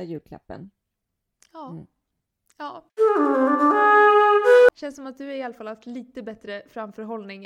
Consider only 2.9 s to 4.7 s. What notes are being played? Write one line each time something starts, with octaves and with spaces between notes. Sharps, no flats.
A4
G#4
D4
C#4
C4
D4
D4
G#4
B4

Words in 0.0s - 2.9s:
julklappen. Ja. Mm. Ja,